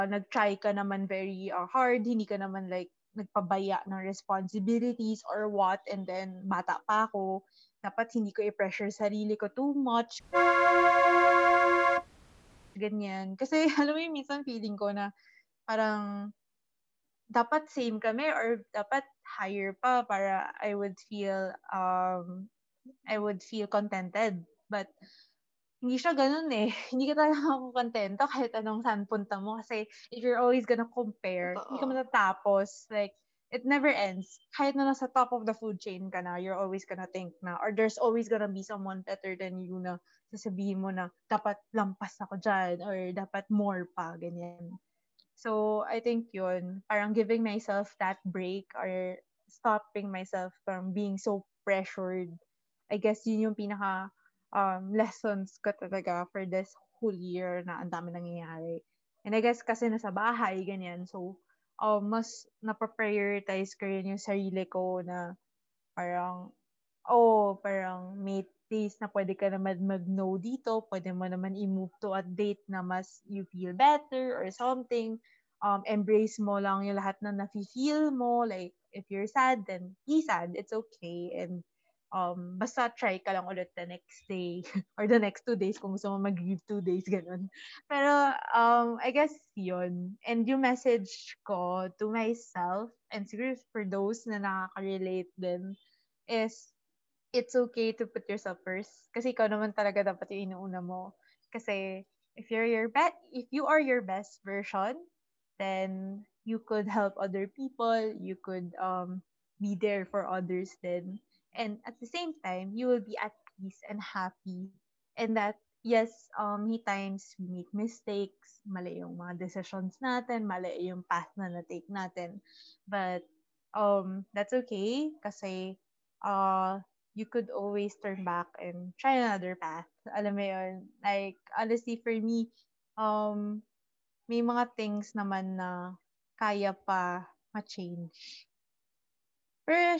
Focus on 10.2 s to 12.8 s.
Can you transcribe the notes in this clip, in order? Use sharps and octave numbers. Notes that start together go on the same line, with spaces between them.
F4 C#5 F5